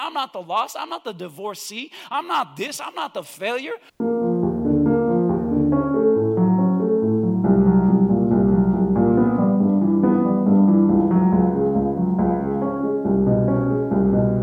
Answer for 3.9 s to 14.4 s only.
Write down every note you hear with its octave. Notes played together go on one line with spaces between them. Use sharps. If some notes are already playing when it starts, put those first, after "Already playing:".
A#3
F3
D#2
D3
A#3
F3
D#2
D3
C#4
A3
A2
F#3
C#4
A3
A2
F#3
C2
F#3
C2
A#2
C2
F#3
C2
A#2
B3
G3
G2
E3
B3
G3
G2
E3
C#2
F#3
C#2
C#3
C#2
F#3
C#2
C#3
C#4
G#3
C2
B2
C#4
G#3
C2
B2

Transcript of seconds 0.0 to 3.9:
I'm not the lost. I'm not the divorcee. I'm not this. I'm not the failure.